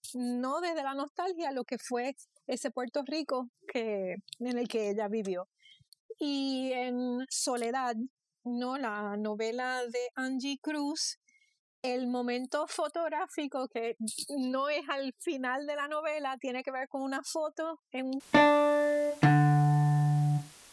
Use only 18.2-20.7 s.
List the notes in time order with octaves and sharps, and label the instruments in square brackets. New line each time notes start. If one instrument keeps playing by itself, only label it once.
[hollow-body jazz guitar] D4
D3